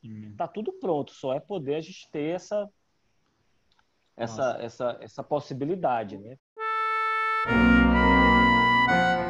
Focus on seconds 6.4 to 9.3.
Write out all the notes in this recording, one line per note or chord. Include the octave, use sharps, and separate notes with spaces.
A4
B1 A#3 C4 A#4
B5
F3 F#5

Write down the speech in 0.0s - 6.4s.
Uhum. Tá tudo pronto, só é poder a gente ter essa essa, essa, essa possibilidade, né?